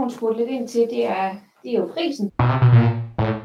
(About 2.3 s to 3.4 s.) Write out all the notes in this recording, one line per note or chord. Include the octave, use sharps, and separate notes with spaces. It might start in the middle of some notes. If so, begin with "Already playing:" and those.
B2
C3
B2
A#2
A2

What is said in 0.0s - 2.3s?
hun spurgte lidt ind til, det er, det er jo prisen